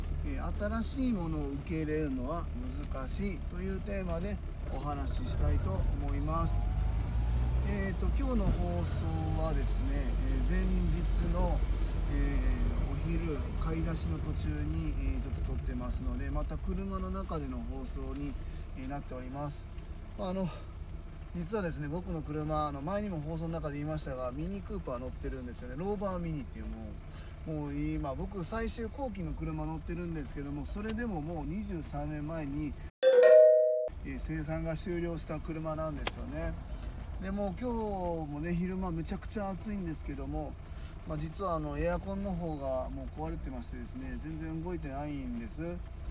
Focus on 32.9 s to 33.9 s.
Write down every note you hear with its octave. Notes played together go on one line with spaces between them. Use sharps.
C5
B4
D#5